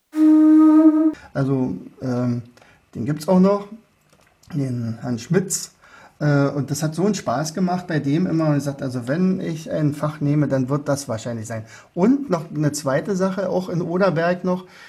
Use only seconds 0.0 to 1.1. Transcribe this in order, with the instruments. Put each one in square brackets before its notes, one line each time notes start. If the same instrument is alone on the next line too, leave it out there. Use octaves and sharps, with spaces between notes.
[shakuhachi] D#4